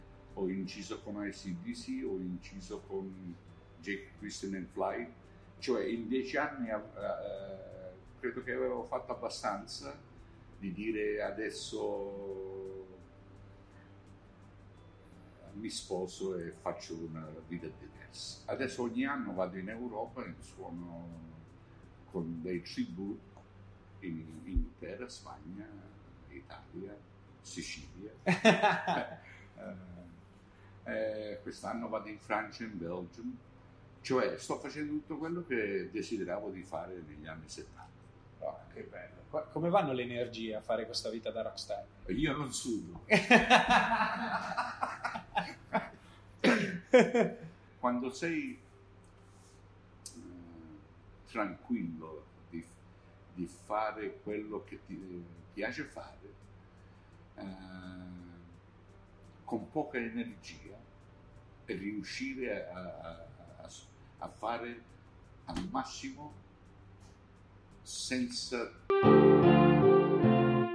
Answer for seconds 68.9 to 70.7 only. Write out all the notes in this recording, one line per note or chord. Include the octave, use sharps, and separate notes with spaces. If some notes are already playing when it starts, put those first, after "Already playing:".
Already playing: G4
D2 D3 F3
D2 D3 F3 F4
D2 D3 F3 G4
D2 C3 A3 F4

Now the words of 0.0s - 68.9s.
ho inciso con ICDC, ho inciso con Jake Christian and Fly, cioè in dieci anni eh, credo che avevo fatto abbastanza di dire adesso mi sposo e faccio una vita diversa. Adesso ogni anno vado in Europa e suono con dei tribù in Inghilterra, Spagna, Italia, Sicilia. eh, eh, quest'anno vado in Francia e in Belgio. Cioè sto facendo tutto quello che desideravo di fare negli anni 70. Che bello. Qua- Come vanno le energie a fare questa vita da rockstar? Io non sudo. Quando sei eh, tranquillo di, di fare quello che ti piace fare, eh, con poca energia, e riuscire a- a- a fare al massimo senza